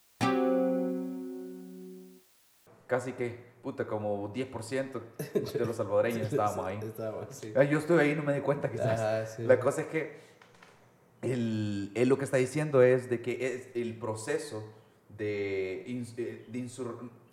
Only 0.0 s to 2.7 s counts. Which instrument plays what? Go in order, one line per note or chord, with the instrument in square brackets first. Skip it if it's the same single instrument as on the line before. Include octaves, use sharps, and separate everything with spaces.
[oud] F#3 C4 G4